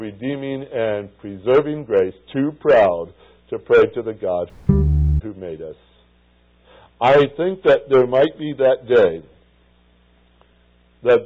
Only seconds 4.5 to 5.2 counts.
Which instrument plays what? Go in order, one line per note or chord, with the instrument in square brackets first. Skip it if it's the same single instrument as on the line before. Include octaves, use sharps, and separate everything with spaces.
[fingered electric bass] D2 D3 G3